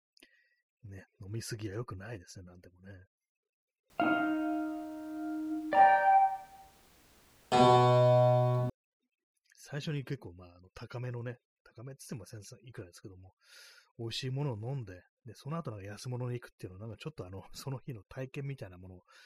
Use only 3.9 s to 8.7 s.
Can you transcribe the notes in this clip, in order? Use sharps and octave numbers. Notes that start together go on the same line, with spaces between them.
D#4 F5
D5 G5 A#5
B2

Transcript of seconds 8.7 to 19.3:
最初に結構、まあ、あの高めのね、高めって言っても1000いくらですけども、美味しいものを飲んで、で、その後なんか安物に行くっていうのは、なんかちょっとあの、 その日の体験みたいなものを